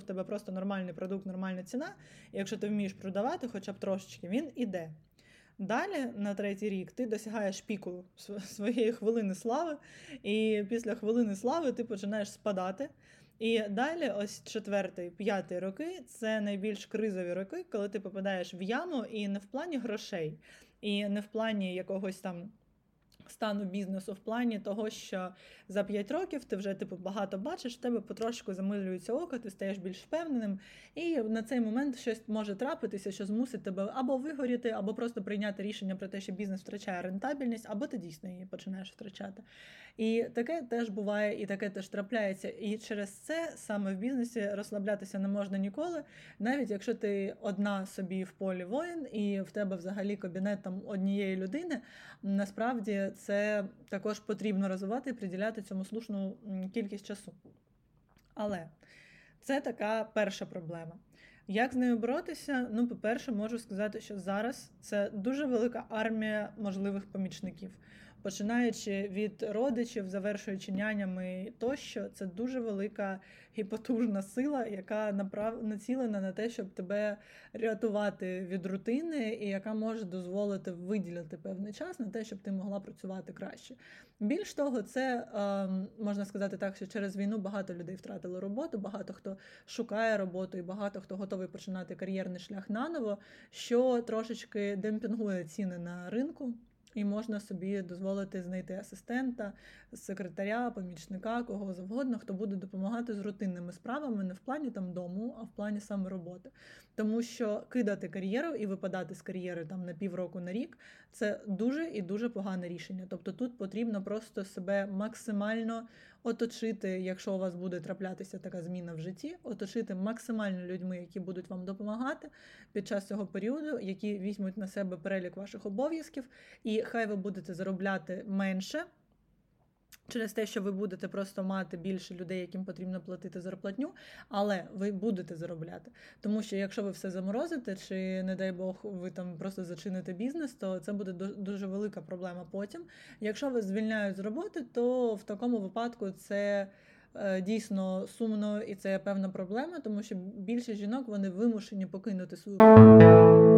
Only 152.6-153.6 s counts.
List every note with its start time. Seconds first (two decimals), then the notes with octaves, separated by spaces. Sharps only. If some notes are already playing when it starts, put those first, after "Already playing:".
Already playing: A3
152.76 A2
153.00 E3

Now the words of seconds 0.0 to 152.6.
в тебе просто нормальний продукт, нормальна ціна, і якщо ти вмієш продавати, хоча б трошечки, він іде. Далі, на третій рік, ти досягаєш піку своєї хвилини слави, і після хвилини слави ти починаєш спадати. І далі, ось четвертий, п'ятий роки це найбільш кризові роки, коли ти попадаєш в яму і не в плані грошей, і не в плані якогось там стану бізнесу в плані того, що за 5 років ти вже типу багато бачиш, в тебе потрошку замилюється око, ти стаєш більш впевненим, і на цей момент щось може трапитися, що змусить тебе або вигоріти, або просто прийняти рішення про те, що бізнес втрачає рентабельність, або ти дійсно її починаєш втрачати. І таке теж буває, і таке теж трапляється. І через це саме в бізнесі розслаблятися не можна ніколи, навіть якщо ти одна собі в полі воїн, і в тебе взагалі кабінет там однієї людини, насправді це також потрібно розвивати і приділяти цьому слушну кількість часу. Але це така перша проблема. Як з нею боротися? Ну, по-перше, можу сказати, що зараз це дуже велика армія можливих помічників починаючи від родичів, завершуючи нянями тощо, це дуже велика і потужна сила, яка направ... націлена на те, щоб тебе рятувати від рутини, і яка може дозволити виділити певний час на те, щоб ти могла працювати краще. Більш того, це ем, можна сказати так, що через війну багато людей втратили роботу, багато хто шукає роботу, і багато хто готовий починати кар'єрний шлях наново, що трошечки демпінгує ціни на ринку і можна собі дозволити знайти асистента, секретаря, помічника, кого завгодно, хто буде допомагати з рутинними справами, не в плані там дому, а в плані саме роботи. Тому що кидати кар'єру і випадати з кар'єри там на півроку на рік це дуже і дуже погане рішення. Тобто тут потрібно просто себе максимально оточити, якщо у вас буде траплятися така зміна в житті, оточити максимально людьми, які будуть вам допомагати під час цього періоду, які візьмуть на себе перелік ваших обов'язків, і хай ви будете заробляти менше. Через те, що ви будете просто мати більше людей, яким потрібно платити зарплатню, але ви будете заробляти. Тому що якщо ви все заморозите, чи, не дай Бог, ви там просто зачините бізнес, то це буде дуже велика проблема потім. Якщо ви звільняють з роботи, то в такому випадку це. Е, дійсно сумно, і це певна проблема, тому що більшість жінок вони вимушені покинути свою